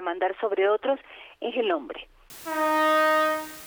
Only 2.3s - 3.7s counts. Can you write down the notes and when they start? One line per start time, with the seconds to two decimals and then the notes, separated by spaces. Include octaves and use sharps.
2.48 D#4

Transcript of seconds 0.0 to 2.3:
mandar sobre otros es el hombre